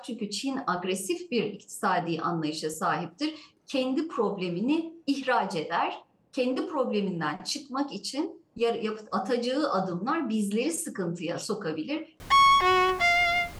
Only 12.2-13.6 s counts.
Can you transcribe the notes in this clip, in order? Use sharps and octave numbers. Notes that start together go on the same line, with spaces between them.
C#6
F#4
F5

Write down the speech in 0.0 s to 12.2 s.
Çünkü Çin agresif bir iktisadi anlayışa sahiptir. Kendi problemini ihraç eder kendi probleminden çıkmak için atacağı adımlar bizleri sıkıntıya sokabilir.